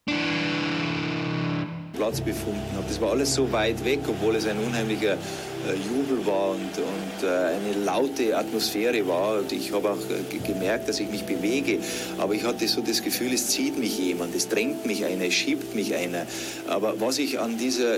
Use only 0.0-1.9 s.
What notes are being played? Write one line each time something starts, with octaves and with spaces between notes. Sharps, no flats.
E3 D4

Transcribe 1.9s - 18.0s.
Platz befunden habe. Das war alles so weit weg, obwohl es ein unheimlicher Jubel war und, und äh, eine laute Atmosphäre war. Und ich habe auch äh, gemerkt, dass ich mich bewege. Aber ich hatte so das Gefühl, es zieht mich jemand, es drängt mich einer, es schiebt mich einer. Aber was ich an dieser,